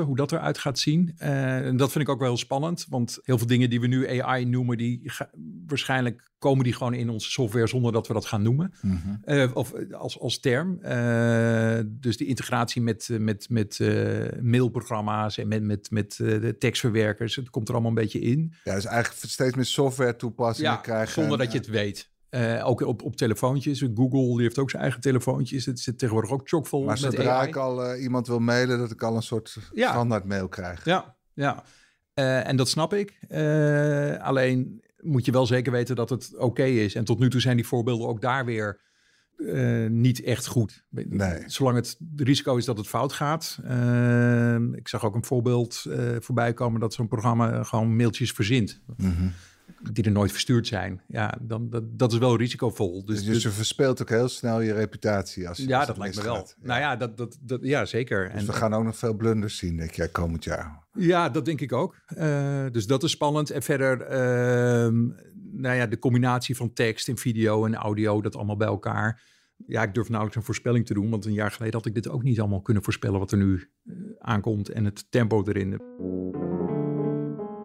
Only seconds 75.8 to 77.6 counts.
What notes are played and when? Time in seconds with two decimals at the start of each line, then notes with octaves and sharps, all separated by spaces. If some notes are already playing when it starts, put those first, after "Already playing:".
Already playing: B3
75.99 F#2 A3
76.33 F2 D3
76.42 F3
76.51 F#3
76.60 G#3
76.68 D3 A3
76.98 G#3
77.04 A3
77.27 A3
77.39 G#3